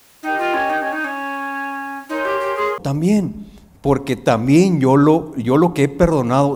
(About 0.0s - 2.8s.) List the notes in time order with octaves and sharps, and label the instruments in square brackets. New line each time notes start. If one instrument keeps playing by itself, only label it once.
[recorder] D#4 [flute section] G4 A#4 D#5 G5
[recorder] F4
C#4
D#4
C#4
D#4
C#4
[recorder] D#4 [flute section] A#4 C#5 G#5 C6
[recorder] G4
G4
G#4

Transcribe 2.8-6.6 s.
también, porque también yo lo, yo lo que he perdonado,